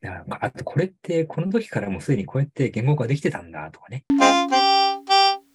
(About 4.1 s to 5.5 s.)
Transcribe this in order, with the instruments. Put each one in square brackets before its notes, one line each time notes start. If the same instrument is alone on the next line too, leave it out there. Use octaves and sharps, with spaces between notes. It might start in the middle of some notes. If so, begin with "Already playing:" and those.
Already playing: [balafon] C#4
[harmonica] G#3 C4 F4
C4 G4
G4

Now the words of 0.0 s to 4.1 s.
ああとこれってこの時からもうすでにこうやって言語化できてたんだとかね。